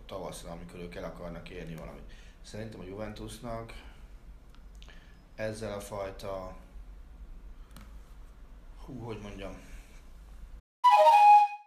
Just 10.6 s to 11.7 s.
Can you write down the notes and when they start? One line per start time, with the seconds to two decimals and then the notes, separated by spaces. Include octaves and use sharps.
10.84 B5
10.91 G#5
10.98 D#5
11.05 A#5
11.12 G#5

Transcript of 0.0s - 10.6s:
tavaszra, amikor ők el akarnak érni valamit. Szerintem a Juventusnak ezzel a fajta, hú, hogy mondjam,